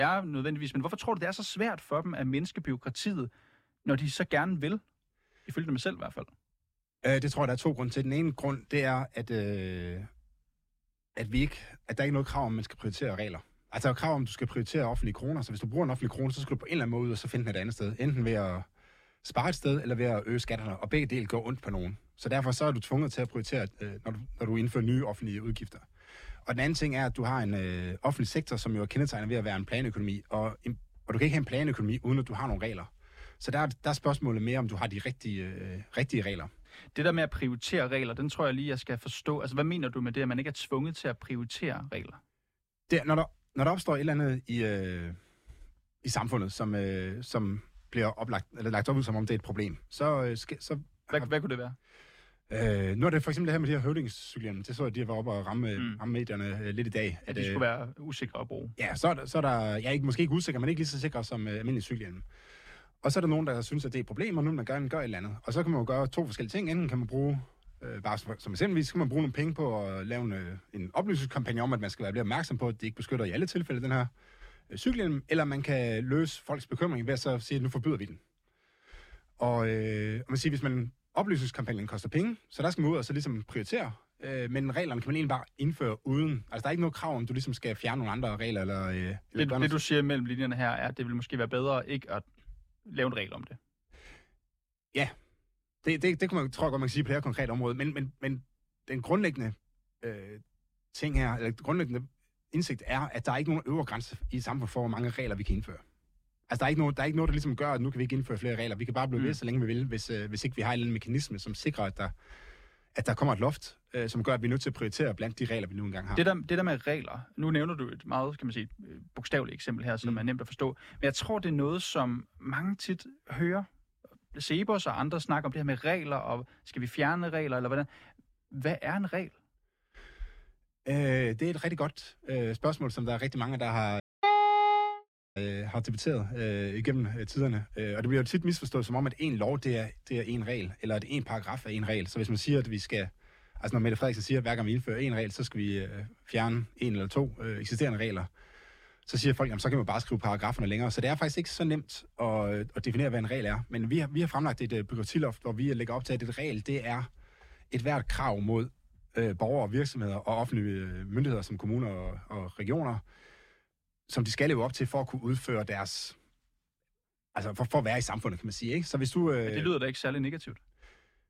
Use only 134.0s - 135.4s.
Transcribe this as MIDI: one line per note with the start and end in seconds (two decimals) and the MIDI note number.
134.23 134.97 68